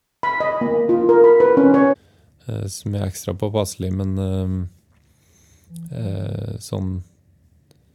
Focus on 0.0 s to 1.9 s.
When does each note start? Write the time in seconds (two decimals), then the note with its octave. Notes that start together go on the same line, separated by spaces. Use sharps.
0.23 B5
0.40 D#5
0.61 A#3
0.89 F4
1.09 A#4
1.24 B5
1.40 B4
1.57 C#4
1.74 C#5